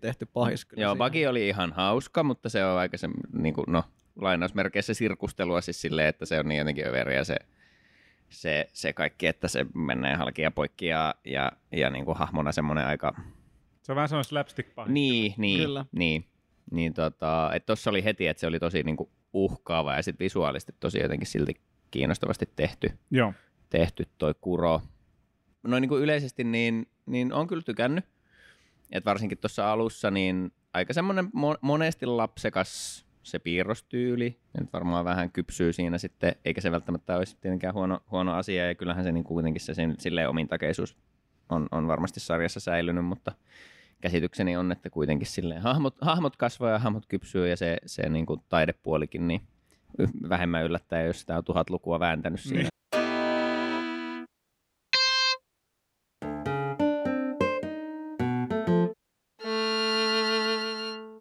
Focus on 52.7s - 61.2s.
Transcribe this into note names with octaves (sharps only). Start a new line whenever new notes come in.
A2 B3 D#4 E4 G4
C5
D2
C#3
D4
C4
C5
D#4
B2
A3
F3
A3 F6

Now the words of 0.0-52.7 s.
tehty pahis kyllä. Joo. Buggy oli ihan hauska, mutta se on aika se, niin kuin, no, lainausmerkeissä sirkustelua siis silleen, että se on niin jotenkin överi ja se, se, se kaikki, että se menee halki ja poikki ja, ja, ja niin kuin hahmona semmoinen aika, Se on vähän semmoinen slapstick pahis. niin, niin, Kyllä. niin. Niin tota, että tossa oli heti, että se oli tosi niinku uhkaava ja sitten visuaalisesti tosi jotenkin silti kiinnostavasti tehty, Joo. tehty toi Kuro. Noin niin kuin yleisesti niin, niin on kyllä tykännyt. Et varsinkin tuossa alussa niin aika semmoinen mo- monesti lapsekas se piirrostyyli. Ja nyt varmaan vähän kypsyy siinä sitten, eikä se välttämättä olisi tietenkään huono, huono asia. Ja kyllähän se niin kuitenkin se sen, silleen omintakeisuus on, on varmasti sarjassa säilynyt, mutta käsitykseni on, että kuitenkin silleen hahmot, hahmot kasvaa ja hahmot kypsyy ja se, se niin kuin taidepuolikin, niin vähemmän yllättäen, jos sitä on tuhat lukua vääntänyt siinä,